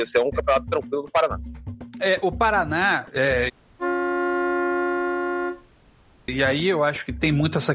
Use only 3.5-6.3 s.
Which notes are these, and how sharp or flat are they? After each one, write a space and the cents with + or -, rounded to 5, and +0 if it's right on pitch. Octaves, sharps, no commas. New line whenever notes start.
C#4 -5 F4 +20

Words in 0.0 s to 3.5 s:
ser um campeonato tranquilo do Paraná. É, o Paraná, é,